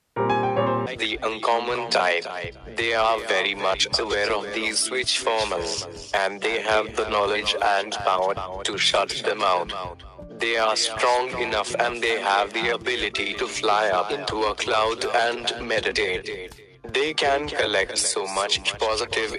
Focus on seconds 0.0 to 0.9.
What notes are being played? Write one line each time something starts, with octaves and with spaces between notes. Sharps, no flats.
A#2 G3 C4 A#4
G#5
G5
A#2 G3 C4 C#5
C5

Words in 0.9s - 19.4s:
the uncommon type, they are very much aware of these switch formers, and they have the knowledge and power to shut them out. They are strong enough and they have the ability to fly up into a cloud and meditate. They can collect so much positive